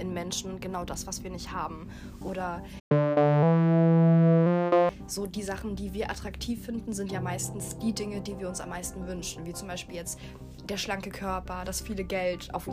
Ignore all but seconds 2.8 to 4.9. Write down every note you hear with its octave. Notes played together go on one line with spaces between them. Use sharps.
D3
D3
E3
F3
F3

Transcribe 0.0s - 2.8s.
in Menschen genau das, was wir nicht haben. Oder